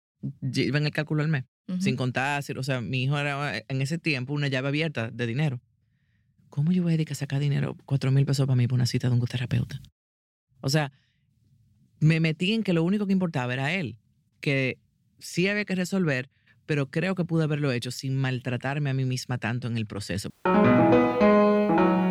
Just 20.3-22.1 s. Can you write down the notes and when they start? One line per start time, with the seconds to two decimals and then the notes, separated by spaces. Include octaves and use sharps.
20.45 F#3
20.54 G#3
20.64 B2
20.78 E3
20.92 B3
21.21 G#3
21.69 E3
21.78 F#3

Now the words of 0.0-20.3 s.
lleva en el cálculo al mes, sin contar, o sea, mi hijo era en ese tiempo una llave abierta de dinero. ¿Cómo yo voy a dedicar a sacar dinero, cuatro mil pesos para mí por una cita de un terapeuta? O sea, me metí en que lo único que importaba era él, que sí había que resolver, pero creo que pude haberlo hecho sin maltratarme a mí misma tanto en el proceso,